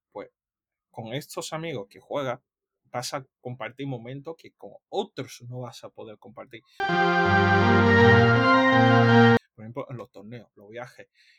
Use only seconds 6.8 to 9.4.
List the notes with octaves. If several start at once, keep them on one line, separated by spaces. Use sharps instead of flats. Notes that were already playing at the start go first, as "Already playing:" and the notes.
Already playing: G4
F3
G2
A#3
A#4
A#2
G5
F5
C4 F5
C6
A#5
A#2 G5
F5
F5
A#3 G5